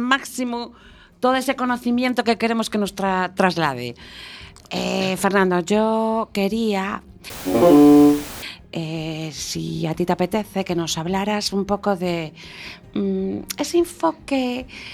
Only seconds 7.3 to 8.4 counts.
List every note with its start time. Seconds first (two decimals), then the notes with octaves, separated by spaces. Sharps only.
7.46 F#2
7.54 A#2
7.62 F3
7.70 D3